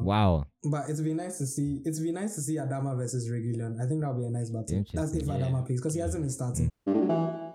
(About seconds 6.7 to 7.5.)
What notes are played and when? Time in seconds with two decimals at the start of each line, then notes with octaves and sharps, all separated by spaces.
6.86 G2
6.94 A2
7.01 F#3
7.09 E3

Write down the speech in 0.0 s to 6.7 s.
Wow. But it'd be nice to see. It'd be nice to see Adama versus Reguilon. I think that'll be a nice battle. That's Interesting, if yeah. Adama plays because he hasn't been starting.